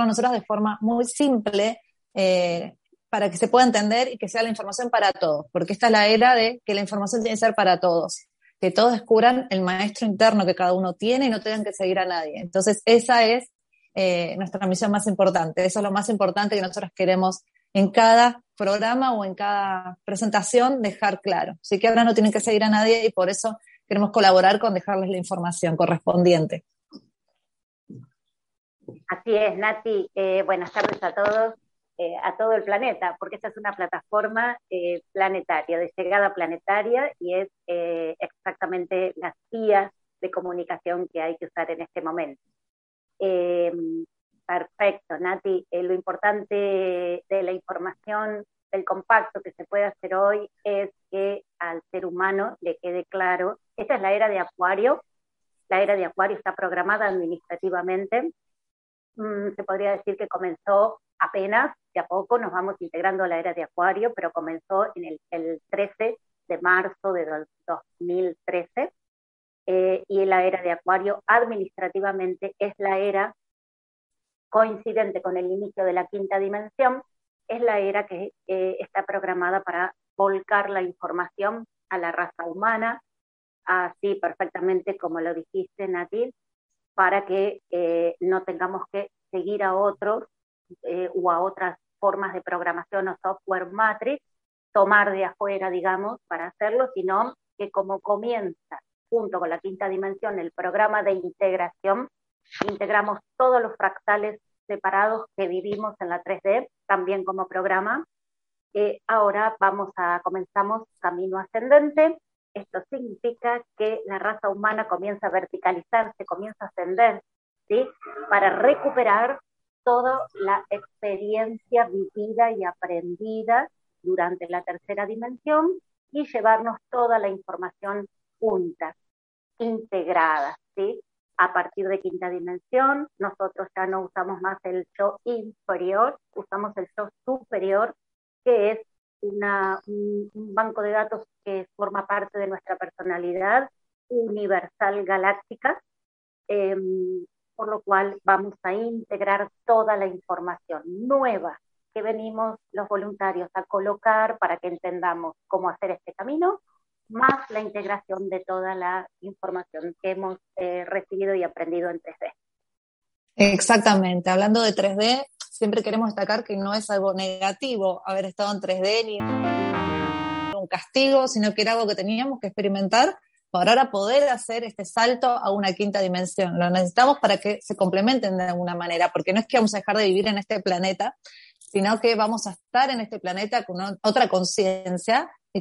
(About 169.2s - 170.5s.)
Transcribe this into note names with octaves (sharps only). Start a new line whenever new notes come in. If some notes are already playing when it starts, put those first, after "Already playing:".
Already playing: A2
C4
D4 F4
G3
F2 D#4
D#3
D3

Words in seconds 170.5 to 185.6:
un castigo, sino que era algo que teníamos que experimentar para poder hacer este salto a una quinta dimensión. Lo necesitamos para que se complementen de alguna manera, porque no es que vamos a dejar de vivir en este planeta, sino que vamos a estar en este planeta con otra conciencia y